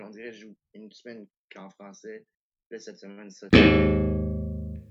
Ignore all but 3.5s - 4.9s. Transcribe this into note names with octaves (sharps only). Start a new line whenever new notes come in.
D#2 G#2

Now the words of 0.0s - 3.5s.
on dirait que je joue une semaine qu'en français. Là, cette semaine, ça,